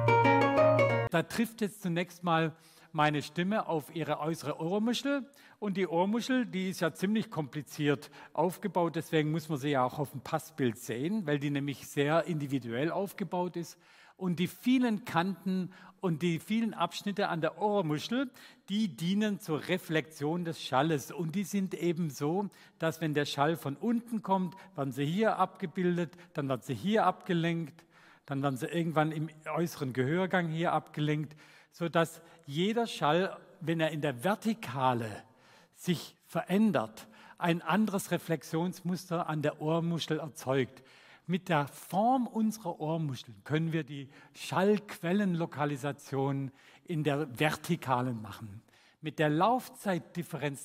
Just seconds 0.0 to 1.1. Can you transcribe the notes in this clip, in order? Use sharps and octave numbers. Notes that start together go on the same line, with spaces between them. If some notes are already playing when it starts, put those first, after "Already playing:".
Already playing: A#2
A#4
C#4 A#4
C#5
A#2 D#5
C#5
A#3